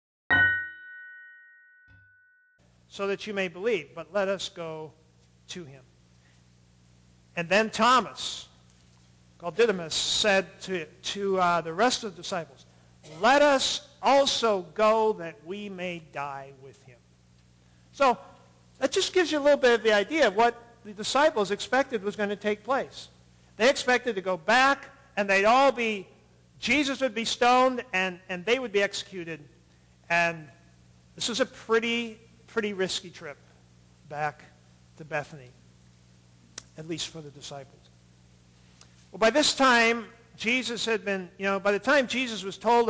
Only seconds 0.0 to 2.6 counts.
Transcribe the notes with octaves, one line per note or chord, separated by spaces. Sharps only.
F#6 A#6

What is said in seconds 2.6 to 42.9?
so that you may believe. But let us go to him. And then Thomas, called Didymus, said to, to uh, the rest of the disciples, let us also go that we may die with him. So that just gives you a little bit of the idea of what the disciples expected was going to take place. They expected to go back and they'd all be, Jesus would be stoned and, and they would be executed. And this was a pretty, pretty risky trip back to Bethany, at least for the disciples. Well, by this time, Jesus had been, you know, by the time Jesus was told